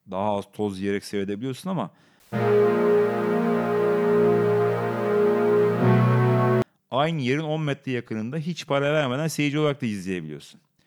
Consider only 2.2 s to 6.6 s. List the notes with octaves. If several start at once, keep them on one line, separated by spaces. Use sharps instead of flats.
A#2 F3 G#3
B2 F#3 A3